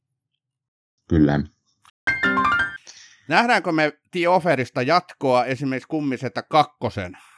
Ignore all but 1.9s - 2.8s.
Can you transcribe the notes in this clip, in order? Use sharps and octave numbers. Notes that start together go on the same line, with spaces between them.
G6 C7
G3 C4 F6 A6
C6
D6
F6
G6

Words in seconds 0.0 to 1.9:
Kyllä.